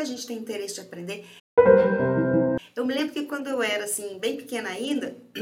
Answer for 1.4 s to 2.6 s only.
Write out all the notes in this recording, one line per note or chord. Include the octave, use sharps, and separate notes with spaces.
B4
G3 A#4 C5
G3
C3
E3
E3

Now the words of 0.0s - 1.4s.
gente tem interesse de aprender.